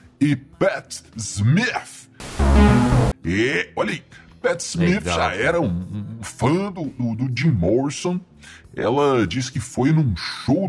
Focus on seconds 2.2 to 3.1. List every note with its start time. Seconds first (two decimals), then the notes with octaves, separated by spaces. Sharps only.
2.39 C#2
2.55 G#3
2.68 B2
2.92 G#1